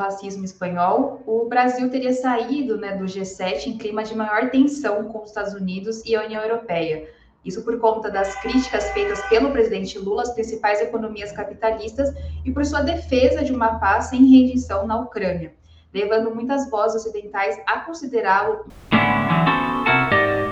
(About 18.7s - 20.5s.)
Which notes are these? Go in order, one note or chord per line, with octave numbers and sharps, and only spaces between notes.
A2 D3 G#3 B3 C#4 E4
D3 E3 F#3
B3 C#4 F#4 A4 C5
C3 E4 F#4 A#4 F#5 A5
G#2 G4 D5 D#5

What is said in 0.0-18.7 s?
racismo espanhol, o Brasil teria saído né, do G7 em clima de maior tensão com os Estados Unidos e a União Europeia. Isso por conta das críticas feitas pelo presidente Lula às principais economias capitalistas e por sua defesa de uma paz sem rendição na Ucrânia, levando muitas vozes ocidentais a considerá-lo